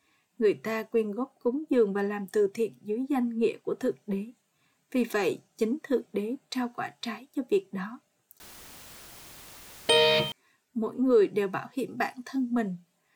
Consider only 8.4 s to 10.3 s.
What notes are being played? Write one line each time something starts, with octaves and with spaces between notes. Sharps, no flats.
C#2 A#4 D#5 G7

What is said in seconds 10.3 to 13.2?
Mỗi người đều bảo hiểm bản thân mình